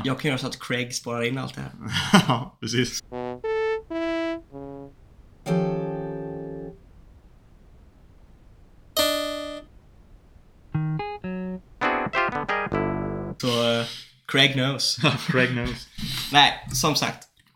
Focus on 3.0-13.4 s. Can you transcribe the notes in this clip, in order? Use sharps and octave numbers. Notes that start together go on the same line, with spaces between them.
B2
A4
E4
C#3
D#3 F3 C#4 G4 A4
D4 D#5
D#3
G#4
F#3
B3 C4 D4 E4 F#4 G#4
F4 G4 C5 E5
D3 B3
G3 G4 G#4 A#4 D#5
G1 D3 E4